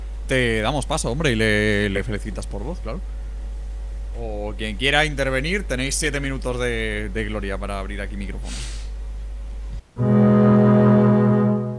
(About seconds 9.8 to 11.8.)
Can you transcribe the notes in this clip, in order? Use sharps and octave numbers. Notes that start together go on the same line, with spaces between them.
B2 G#3